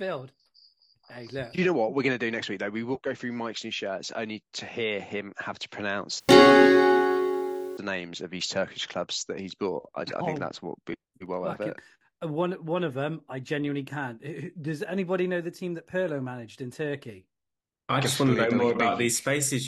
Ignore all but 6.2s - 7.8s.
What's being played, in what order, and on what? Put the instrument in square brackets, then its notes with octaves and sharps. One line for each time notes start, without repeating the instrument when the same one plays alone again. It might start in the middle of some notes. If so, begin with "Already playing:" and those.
[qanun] C#4 F#4 G#4